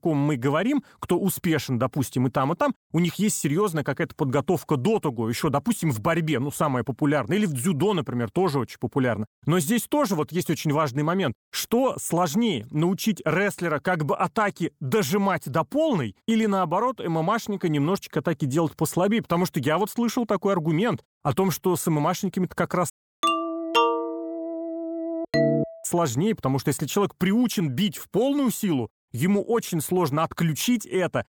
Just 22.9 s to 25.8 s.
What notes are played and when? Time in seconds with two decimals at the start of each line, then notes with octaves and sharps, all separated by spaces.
23.23 E4 D6 F7
23.75 A#4 A#5 D6
25.34 D3 A#3 E4 E5